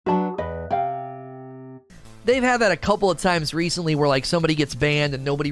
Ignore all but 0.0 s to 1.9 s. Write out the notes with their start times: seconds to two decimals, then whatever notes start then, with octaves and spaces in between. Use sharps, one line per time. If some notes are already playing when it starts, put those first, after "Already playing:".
0.06 F#3 D4 F#4 B4 A5
0.38 E2 B4 D#5
0.71 C3 F5 G5